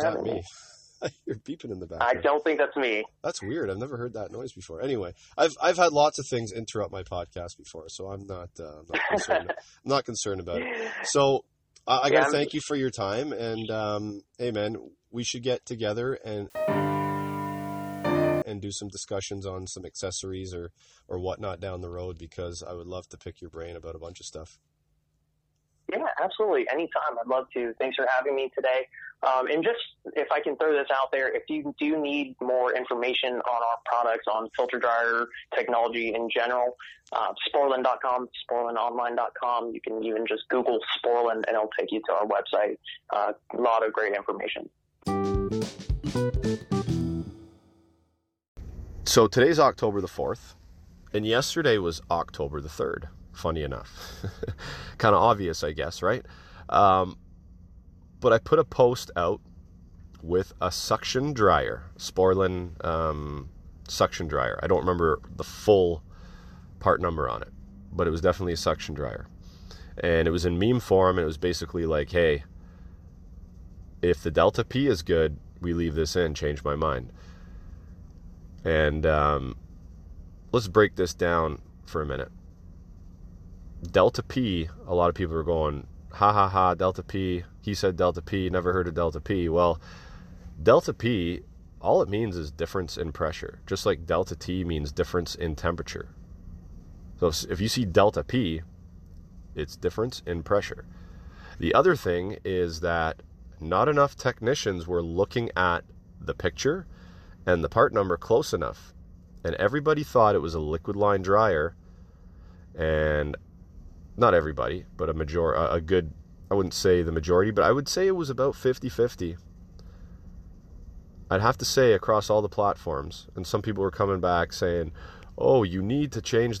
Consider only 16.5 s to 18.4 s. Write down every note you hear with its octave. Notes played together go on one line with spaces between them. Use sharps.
D#5
G2 D3 G3 D5
F2 D3 F3 D5
D#5
D5